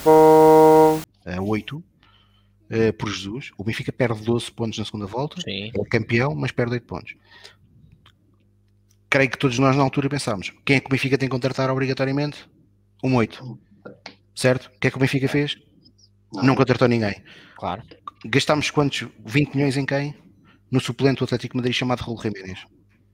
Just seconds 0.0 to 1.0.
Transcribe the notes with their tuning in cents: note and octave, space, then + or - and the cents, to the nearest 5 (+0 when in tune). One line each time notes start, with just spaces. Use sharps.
D#3 +15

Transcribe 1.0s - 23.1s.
a 8 uh, eh, por Jesus. O Benfica perde 12 pontos na segunda volta, Sim. é campeão, mas perde 8 pontos creio que todos nós na altura pensámos: quem é que o Benfica tem que contratar obrigatoriamente? Um 8. Certo? O que é que o Benfica fez? Não, não contratou ninguém. Claro. Gastámos quantos? 20 milhões em quem? No suplente do Atlético Madrid chamado Raul Jiménez.